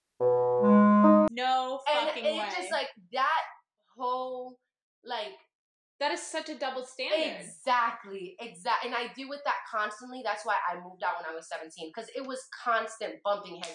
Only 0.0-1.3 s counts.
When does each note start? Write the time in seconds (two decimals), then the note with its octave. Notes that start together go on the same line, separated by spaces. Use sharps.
0.19 B2
0.61 G#3
1.02 D#4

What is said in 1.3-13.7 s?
no fucking way. And fucking it's just like that whole like that is such a double standard. exactly Exactly. and I deal with that constantly. That's why I moved out when I was 17 because it was constant bumping heads.